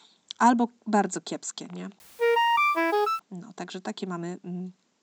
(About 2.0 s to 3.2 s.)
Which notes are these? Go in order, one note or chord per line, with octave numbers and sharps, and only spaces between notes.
A#4
A#5
D6
E4
G#4
E6